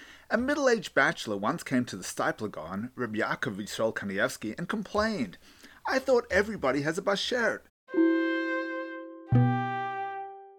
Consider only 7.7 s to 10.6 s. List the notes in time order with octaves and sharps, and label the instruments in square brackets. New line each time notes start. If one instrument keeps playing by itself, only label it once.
[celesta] E4 F#4 [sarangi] C5
[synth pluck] B2 B3 [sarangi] G4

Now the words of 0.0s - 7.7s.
A middle-aged bachelor once came to the Steipler Gaon, Rabbi Yaakov Yisrael Kanievsky, and complained, I thought everybody has a bashert,